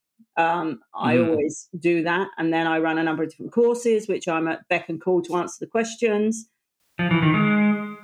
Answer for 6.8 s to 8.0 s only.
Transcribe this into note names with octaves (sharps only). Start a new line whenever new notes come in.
F3
E3
D#3
G#3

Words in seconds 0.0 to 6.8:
Um, I mm. always do that. And then I run a number of different courses, which I'm at beck and call to answer the questions.